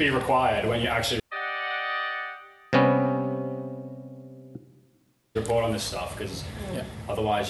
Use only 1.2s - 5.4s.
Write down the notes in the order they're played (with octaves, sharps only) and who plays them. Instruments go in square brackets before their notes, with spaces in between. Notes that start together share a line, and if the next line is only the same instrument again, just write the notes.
[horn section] G4 D5 D#5 F#5
[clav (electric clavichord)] C3 G3 B3 C#4